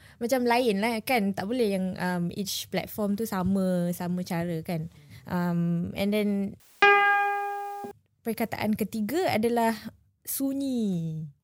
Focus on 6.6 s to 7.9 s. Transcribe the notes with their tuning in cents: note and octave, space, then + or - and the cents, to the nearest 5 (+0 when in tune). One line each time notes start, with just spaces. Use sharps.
G#4 -45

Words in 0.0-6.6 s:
macam lain lah kan. Tak boleh yang um, each platform tu sama sama cara kan. Um, and then